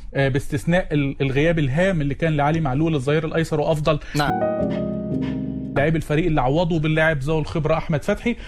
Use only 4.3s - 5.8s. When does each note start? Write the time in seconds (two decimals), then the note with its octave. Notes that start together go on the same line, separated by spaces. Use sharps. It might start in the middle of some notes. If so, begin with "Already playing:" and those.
Already playing: A2 F#3 A#3 F#5 G5
4.41 D#5
4.58 C#2 C3 F3 G#3 D5
4.76 D#5
5.10 C2 C3 D#3 G#3 B3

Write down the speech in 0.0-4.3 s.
باستثناء الغياب الهام اللي كان لعلي معلول الظهير الأيسر وأفضل نعم.